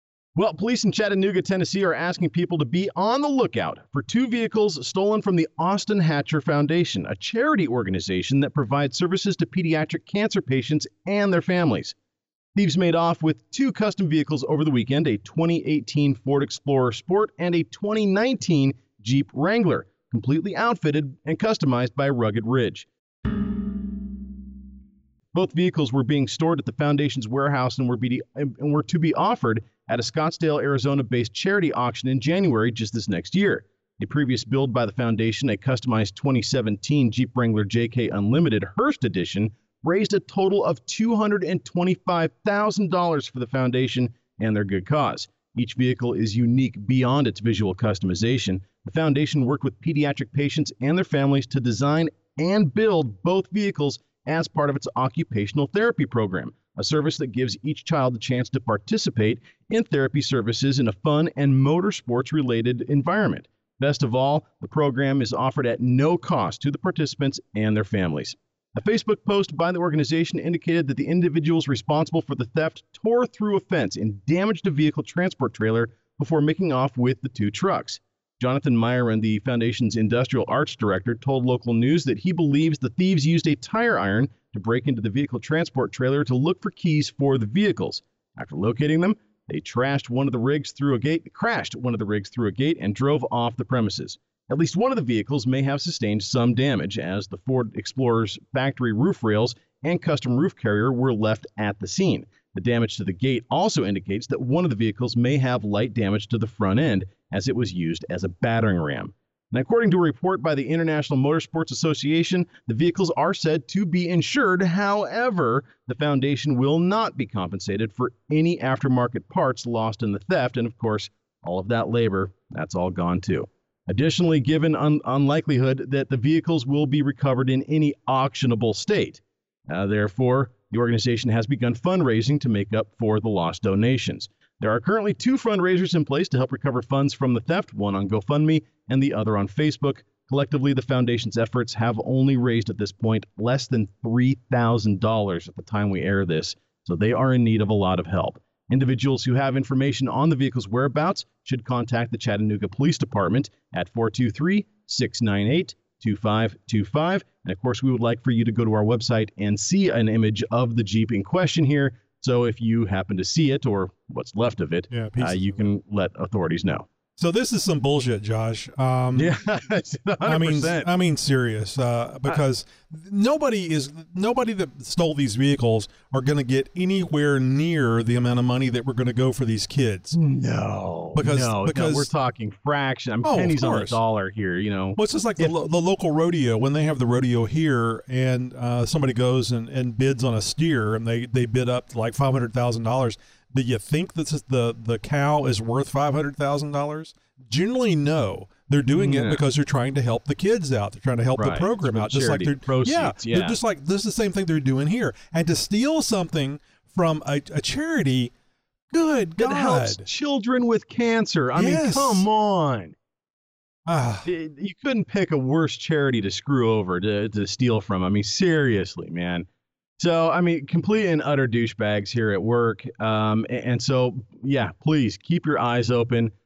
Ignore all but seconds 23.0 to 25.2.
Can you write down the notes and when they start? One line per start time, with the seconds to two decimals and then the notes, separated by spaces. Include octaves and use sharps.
23.24 C2 G#3 A3